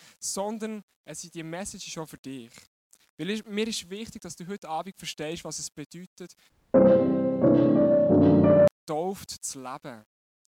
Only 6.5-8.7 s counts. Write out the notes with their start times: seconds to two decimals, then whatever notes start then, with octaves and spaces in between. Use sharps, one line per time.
6.74 C3 E3 G3 C4 C5
7.42 C3 E3 A3 D4 C#5
7.75 D5
8.09 G2 D#3 F#3 A3 C#4
8.44 D5